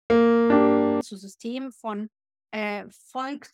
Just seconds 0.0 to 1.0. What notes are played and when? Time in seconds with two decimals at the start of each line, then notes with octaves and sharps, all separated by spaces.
0.10 A#3
0.50 D4 G4